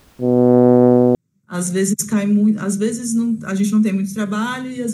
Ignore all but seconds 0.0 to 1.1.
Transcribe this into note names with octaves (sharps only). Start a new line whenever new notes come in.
B2